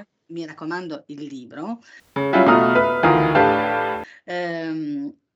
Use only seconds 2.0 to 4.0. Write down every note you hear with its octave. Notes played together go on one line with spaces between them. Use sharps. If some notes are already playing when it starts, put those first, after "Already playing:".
C#3
F#3 G3 C#4 E4 F4
B2 A3 F4 A#5 D#6 F6
B4 E5 F6
D2 D#3 E3 F4 A#5 D#6
A2 D4 G4 B4 F5 A5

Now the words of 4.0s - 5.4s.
ehm,